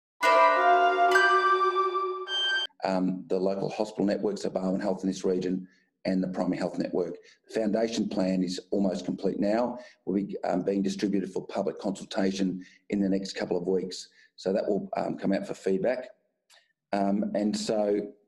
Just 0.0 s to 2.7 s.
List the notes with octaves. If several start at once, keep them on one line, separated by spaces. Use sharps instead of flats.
D4 A#4 C5 E5 B5
F#4 F5
B5 D6 G6
G6